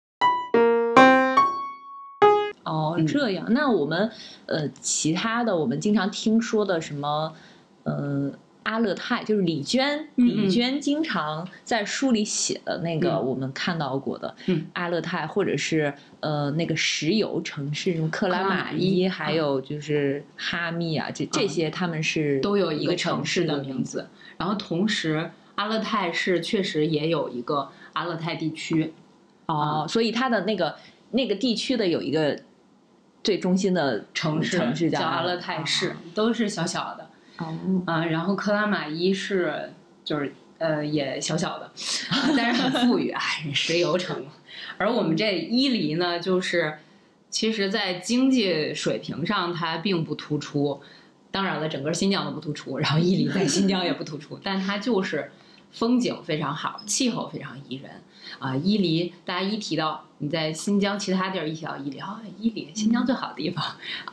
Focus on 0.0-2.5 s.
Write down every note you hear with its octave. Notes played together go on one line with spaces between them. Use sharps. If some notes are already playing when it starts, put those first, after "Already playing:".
B5
A#3
C4
C#6
G#4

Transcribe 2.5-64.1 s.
哦嗯，这样，那我们呃，其他的我们经常听说的什么，呃，阿勒泰，就是李娟，嗯李娟经常在书里写的那个，嗯。我们看到过的，嗯。阿勒泰，或者是呃那个石油城市，什么克拉玛玛依依，还有就是哈密啊，这这些他们是都有一个城城市的名名字。然后同时，阿勒泰市确实也有一个阿勒泰地区。哦，所以它的那个那个地区的有一个最中心的城市城市叫阿勒泰市，都是小小的。哦，啊。然后克拉玛依是就是呃也小小的，啊 但是很富裕啊，石油城。而我们这伊犁呢，就是其实在经济水平上它并不突出，当然了，整个新疆都不突出，然后伊犁在新疆也不突出，但它就是风景非常好，气候非常宜人啊。伊犁，大家一提到你在新疆其他地儿一提到伊犁，啊，伊犁新疆最好的地方，